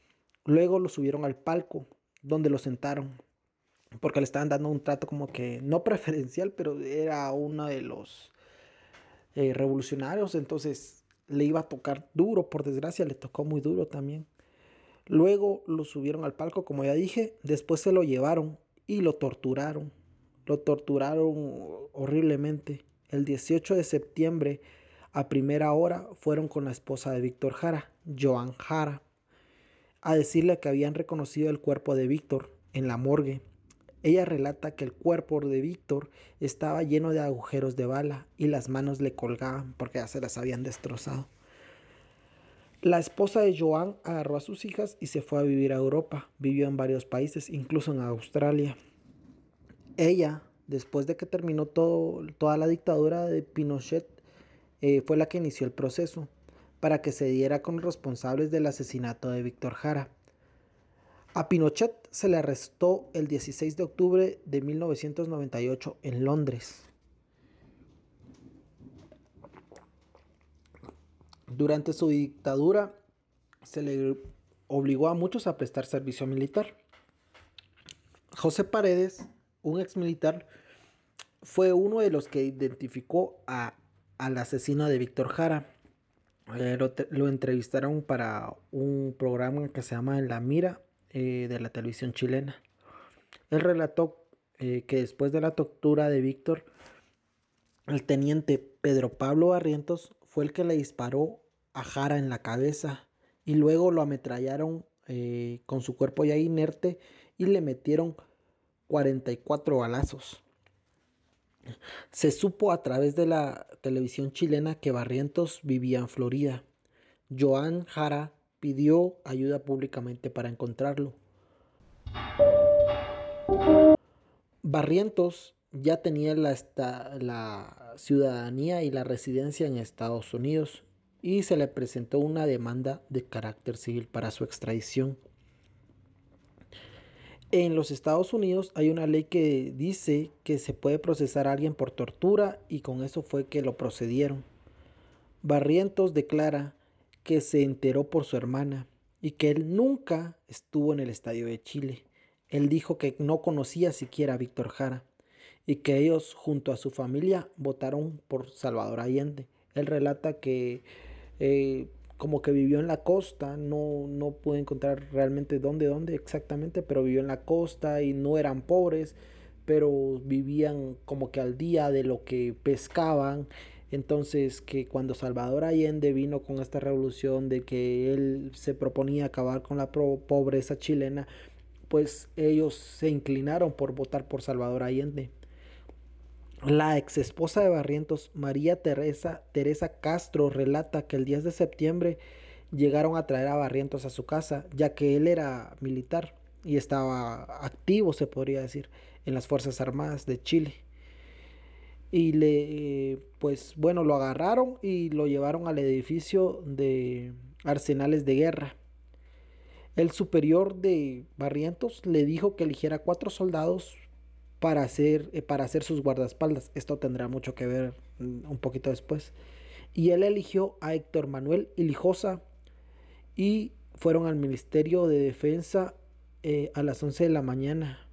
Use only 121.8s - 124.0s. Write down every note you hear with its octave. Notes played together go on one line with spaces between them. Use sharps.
D5
G4
D#4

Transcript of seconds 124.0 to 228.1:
Barrientos ya tenía la, ciudadanía y la residencia en Estados Unidos y se le presentó una demanda de carácter civil para su extradición. En los Estados Unidos hay una ley que dice que se puede procesar a alguien por tortura y con eso fue que lo procedieron. Barrientos declara que se enteró por su hermana y que él nunca estuvo en el estadio de Chile. Él dijo que no conocía siquiera a Víctor Jara y que ellos junto a su familia votaron por Salvador Allende. Él relata que eh, como que vivió en la costa, no, no pude encontrar realmente dónde, dónde exactamente, pero vivió en la costa y no eran pobres, pero vivían como que al día de lo que pescaban. Entonces que cuando Salvador Allende vino con esta revolución de que él se proponía acabar con la pobreza chilena, pues ellos se inclinaron por votar por Salvador Allende. La ex esposa de Barrientos, María Teresa, Teresa Castro, relata que el 10 de septiembre llegaron a traer a Barrientos a su casa, ya que él era militar y estaba activo, se podría decir, en las Fuerzas Armadas de Chile. Y le, pues bueno, lo agarraron y lo llevaron al edificio de arsenales de guerra. El superior de Barrientos le dijo que eligiera cuatro soldados para hacer, eh, para hacer sus guardaespaldas. Esto tendrá mucho que ver mm, un poquito después. Y él eligió a Héctor Manuel Ilijosa y fueron al Ministerio de Defensa eh, a las 11 de la mañana.